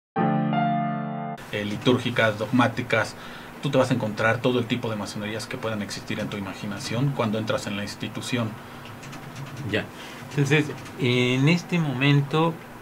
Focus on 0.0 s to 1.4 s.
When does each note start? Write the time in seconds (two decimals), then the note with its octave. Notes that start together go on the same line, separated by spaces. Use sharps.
0.16 D3 F3 A3 G5
0.53 F5